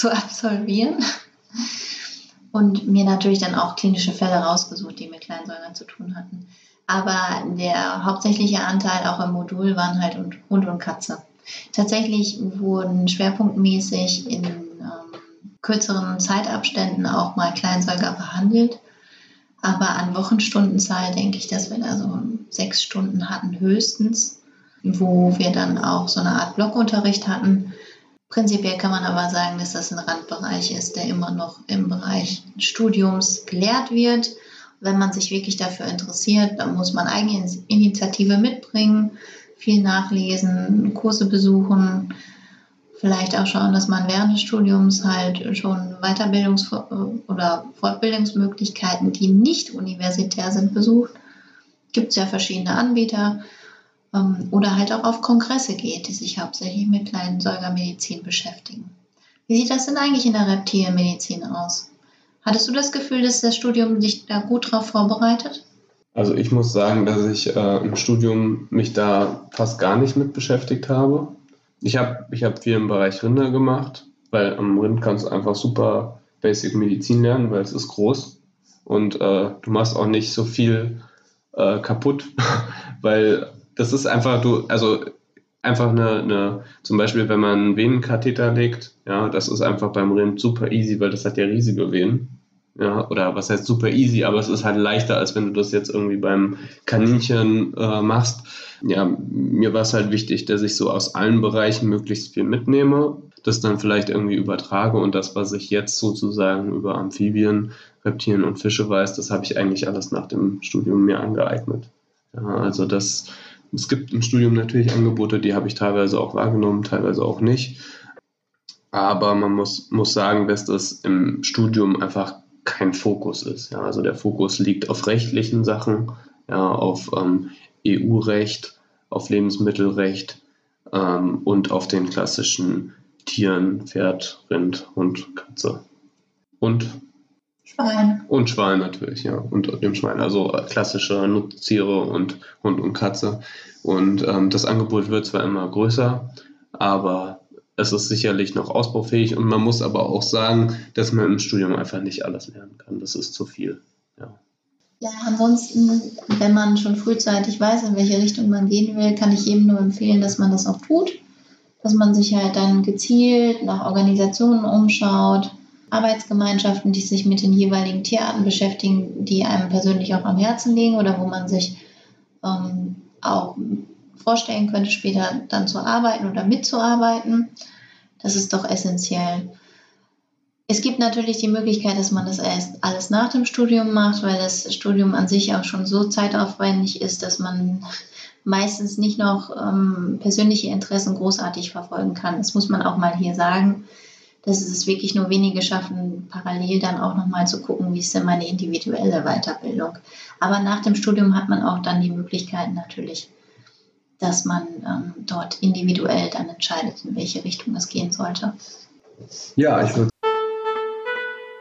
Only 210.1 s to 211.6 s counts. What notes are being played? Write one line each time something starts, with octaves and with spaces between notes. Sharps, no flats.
A4
A4
B4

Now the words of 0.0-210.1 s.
zu absolvieren. Und mir natürlich dann auch klinische Fälle rausgesucht, die mit Kleinsäugern zu tun hatten. Aber der hauptsächliche Anteil auch im Modul waren halt Hund und Katze. Tatsächlich wurden schwerpunktmäßig in kürzeren Zeitabständen auch mal Kleinsäuger behandelt. Aber an Wochenstundenzahl denke ich, dass wir da so sechs Stunden hatten höchstens, wo wir dann auch so eine Art Blockunterricht hatten. Prinzipiell kann man aber sagen, dass das ein Randbereich ist, der immer noch im Bereich Studiums gelehrt wird. Wenn man sich wirklich dafür interessiert, dann muss man eigene Initiative mitbringen, viel nachlesen, Kurse besuchen, vielleicht auch schauen, dass man während des Studiums halt schon Weiterbildungs- oder Fortbildungsmöglichkeiten, die nicht universitär sind, besucht. Gibt es ja verschiedene Anbieter ähm, oder halt auch auf Kongresse geht, die sich hauptsächlich mit kleinen Säugermedizin beschäftigen. Wie sieht das denn eigentlich in der Reptilienmedizin aus? Hattest du das Gefühl, dass das Studium dich da gut drauf vorbereitet? Also ich muss sagen, dass ich äh, im Studium mich da fast gar nicht mit beschäftigt habe. Ich habe ich hab viel im Bereich Rinder gemacht, weil am Rind kannst du einfach super Basic Medizin lernen, weil es ist groß und äh, du machst auch nicht so viel äh, kaputt, weil das ist einfach, du, also einfach eine, eine, zum Beispiel, wenn man einen Venenkatheter legt, ja, das ist einfach beim Rind super easy, weil das hat ja riesige Venen. Ja, oder was heißt super easy, aber es ist halt leichter, als wenn du das jetzt irgendwie beim Kaninchen äh, machst. Ja, mir war es halt wichtig, dass ich so aus allen Bereichen möglichst viel mitnehme, das dann vielleicht irgendwie übertrage und das, was ich jetzt sozusagen über Amphibien, Reptilien und Fische weiß, das habe ich eigentlich alles nach dem Studium mir angeeignet. Ja, also das, es gibt im Studium natürlich Angebote, die habe ich teilweise auch wahrgenommen, teilweise auch nicht. Aber man muss, muss sagen, dass das im Studium einfach kein Fokus ist. Ja, also der Fokus liegt auf rechtlichen Sachen, ja, auf ähm, EU-Recht, auf Lebensmittelrecht ähm, und auf den klassischen Tieren, Pferd, Rind, Hund, Katze. Und Schwein. Und Schwein natürlich, ja. Und dem Schwein, also klassische Nutztiere und Hund und Katze. Und ähm, das Angebot wird zwar immer größer, aber es ist sicherlich noch ausbaufähig und man muss aber auch sagen, dass man im Studium einfach nicht alles lernen kann. Das ist zu viel. Ja. Ja, ansonsten, wenn man schon frühzeitig weiß, in welche Richtung man gehen will, kann ich jedem nur empfehlen, dass man das auch tut. Dass man sich halt dann gezielt nach Organisationen umschaut, Arbeitsgemeinschaften, die sich mit den jeweiligen Tierarten beschäftigen, die einem persönlich auch am Herzen liegen oder wo man sich ähm, auch vorstellen könnte, später dann zu arbeiten oder mitzuarbeiten. Das ist doch essentiell. Es gibt natürlich die Möglichkeit, dass man das erst alles nach dem Studium macht, weil das Studium an sich auch schon so zeitaufwendig ist, dass man meistens nicht noch ähm, persönliche Interessen großartig verfolgen kann. Das muss man auch mal hier sagen dass es wirklich nur wenige schaffen, parallel dann auch nochmal zu gucken, wie ist denn meine individuelle Weiterbildung. Aber nach dem Studium hat man auch dann die Möglichkeit natürlich, dass man ähm, dort individuell dann entscheidet, in welche Richtung es gehen sollte. Ja, ich würde